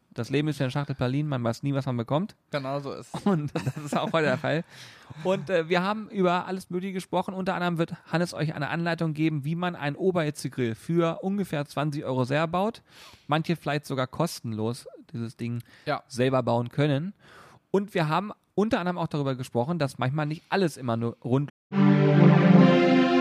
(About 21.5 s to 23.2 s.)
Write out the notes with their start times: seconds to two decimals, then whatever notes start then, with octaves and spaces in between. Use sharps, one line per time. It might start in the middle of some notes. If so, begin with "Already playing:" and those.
21.71 D3 G3
22.13 F3
22.55 C4 F4